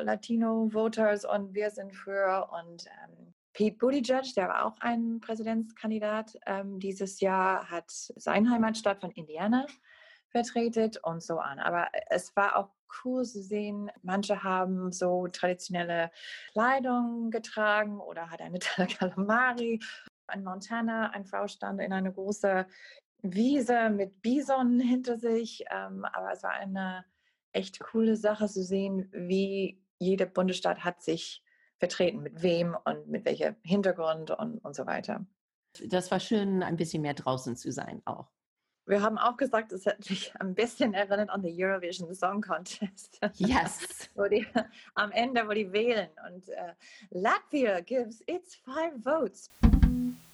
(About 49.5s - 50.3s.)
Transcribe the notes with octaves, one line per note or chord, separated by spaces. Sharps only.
A#3
C4
B3